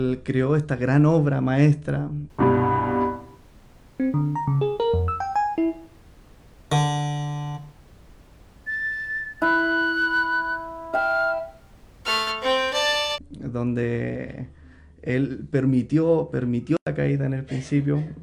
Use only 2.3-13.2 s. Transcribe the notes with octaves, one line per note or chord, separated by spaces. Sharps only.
C2 G2 B2
C4
D3
A#5
C#3
G#4
A#4
F2
E6
G5
G#5
E4
D3
A6
E4 F#6
E5 G5 F6
A3 F6
C4 G5
D5 A5